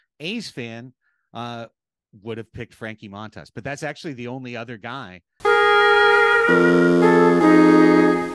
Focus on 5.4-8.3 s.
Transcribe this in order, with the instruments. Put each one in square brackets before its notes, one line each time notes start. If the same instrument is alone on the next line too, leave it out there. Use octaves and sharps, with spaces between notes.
[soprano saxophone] G#4 [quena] A#4
[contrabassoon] F2
[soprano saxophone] G#4 [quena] A4
[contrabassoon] F2 [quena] D#4 [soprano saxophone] G#4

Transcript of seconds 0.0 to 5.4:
A's fan uh would have picked Frankie Montas, but that's actually the only other guy